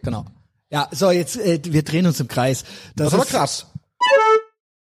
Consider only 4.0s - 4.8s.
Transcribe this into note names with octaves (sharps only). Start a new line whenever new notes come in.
B5
A5
C#5
A4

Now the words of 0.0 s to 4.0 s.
genau. Ja, so jetzt äh, wir drehen uns im Kreis. Das, Das ist aber krass.